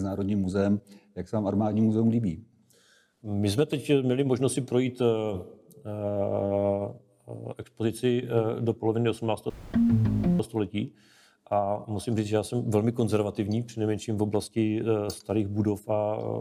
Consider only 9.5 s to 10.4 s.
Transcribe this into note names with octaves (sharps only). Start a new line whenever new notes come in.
A#3
A2
G#1
F3